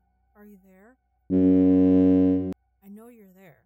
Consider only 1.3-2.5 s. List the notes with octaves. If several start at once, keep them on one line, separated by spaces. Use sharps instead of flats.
F#2